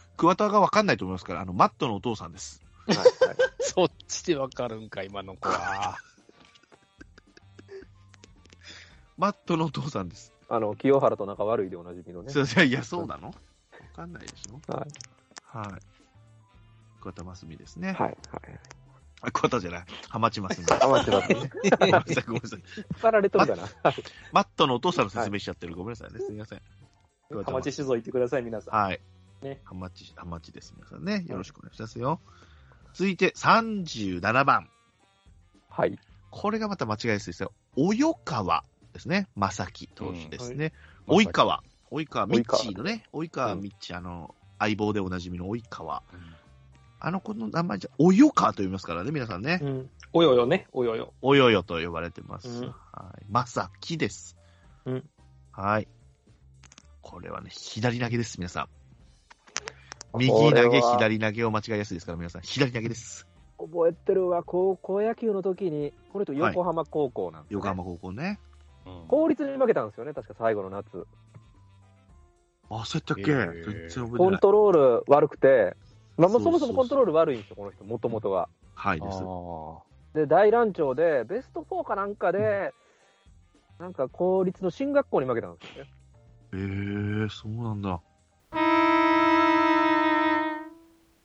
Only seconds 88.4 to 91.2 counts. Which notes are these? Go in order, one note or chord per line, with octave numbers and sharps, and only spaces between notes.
D#4 E4